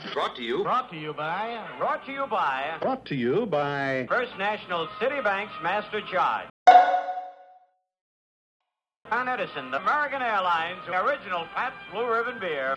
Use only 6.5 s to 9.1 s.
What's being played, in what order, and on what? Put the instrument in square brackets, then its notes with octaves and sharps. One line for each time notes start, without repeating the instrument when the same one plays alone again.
[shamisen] C#5 F#5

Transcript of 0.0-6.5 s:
Brought to you. Brought to you by. Brought to you by. Brought to you by. First National Citibank's Master Charge.